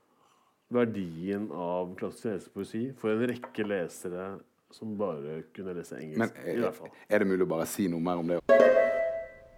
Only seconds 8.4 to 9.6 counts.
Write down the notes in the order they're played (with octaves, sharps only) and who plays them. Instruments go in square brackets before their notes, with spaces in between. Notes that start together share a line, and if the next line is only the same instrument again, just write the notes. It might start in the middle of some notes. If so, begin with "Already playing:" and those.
[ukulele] C#5 [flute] E5
[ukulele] C5 [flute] D#5
[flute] E5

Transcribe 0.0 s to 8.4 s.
verdien av klassisk kinesisk poesi for en rekke lesere som bare kunne lese engelsk. Men er, i hvert fall. er det mulig å bare si noe mer om det?